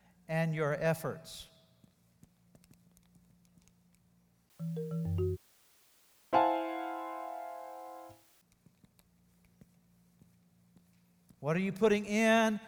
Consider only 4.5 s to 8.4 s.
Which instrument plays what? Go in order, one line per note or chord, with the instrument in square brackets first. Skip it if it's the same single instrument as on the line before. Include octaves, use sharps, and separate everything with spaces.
[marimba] E3
A#4
E3
F#2
F#4
[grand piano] E4 C5 F5 F#5 G#5 A5